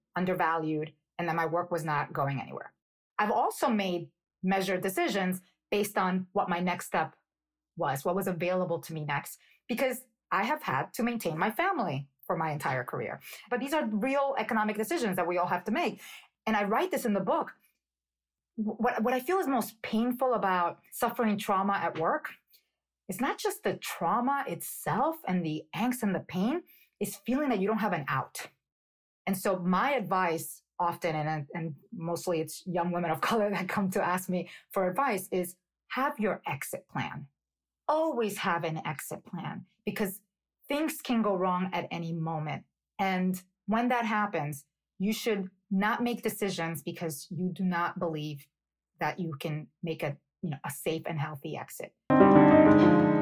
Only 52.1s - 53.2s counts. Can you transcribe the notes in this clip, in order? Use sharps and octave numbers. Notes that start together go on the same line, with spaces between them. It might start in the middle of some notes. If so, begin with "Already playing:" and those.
Already playing: D3 C4 D#4
G3
D3
D#4
G#3
F3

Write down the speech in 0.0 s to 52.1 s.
undervalued, and that my work was not going anywhere. I've also made measured decisions based on what my next step was, what was available to me next, because I have had to maintain my family for my entire career. But these are real economic decisions that we all have to make. And I write this in the book. What, what I feel is most painful about suffering trauma at work it's not just the trauma itself and the angst and the pain, it's feeling that you don't have an out. And so my advice often, and, and mostly it's young women of color that come to ask me for advice is have your exit plan. Always have an exit plan because things can go wrong at any moment. And when that happens, you should not make decisions because you do not believe that you can make a, you know, a safe and healthy exit.